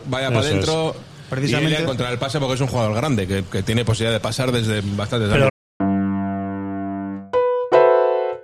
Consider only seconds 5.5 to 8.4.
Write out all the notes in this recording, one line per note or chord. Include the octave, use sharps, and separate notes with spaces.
G2
B4
F#4 A4 B4 C5 E5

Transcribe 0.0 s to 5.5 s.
vaya para Eso adentro. Precisamente- Y ir a encontrar el pase porque es un jugador grande que, que tiene posibilidad de pasar desde bastantes Pero.